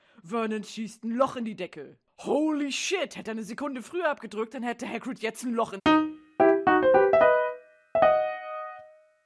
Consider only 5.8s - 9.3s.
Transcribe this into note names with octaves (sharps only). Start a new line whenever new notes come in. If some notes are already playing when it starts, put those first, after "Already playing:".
D#4
E4 G4
D#4 F#4
C5
G4 B4
E5
B4 D#5
E5
D#5 F#5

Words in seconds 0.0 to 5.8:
Vernon schießt ein Loch in die Decke. Holy shit, hätte er eine Sekunde früher abgedrückt, dann hätte Hagrid jetzt ein Loch in